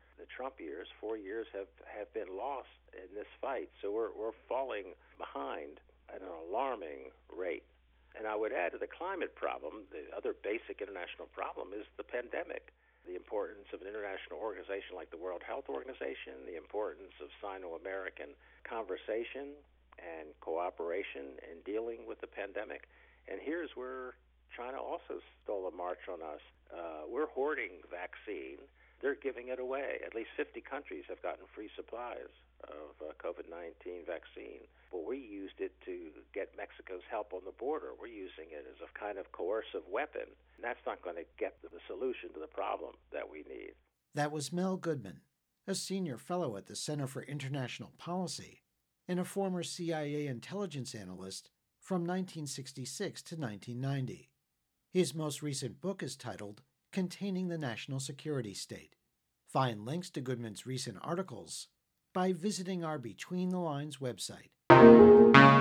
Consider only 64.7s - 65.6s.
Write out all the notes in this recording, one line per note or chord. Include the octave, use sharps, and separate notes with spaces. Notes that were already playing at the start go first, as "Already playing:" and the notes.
Already playing: C3 D#3 F4
A#3
G#4
A#3
C#3 G#3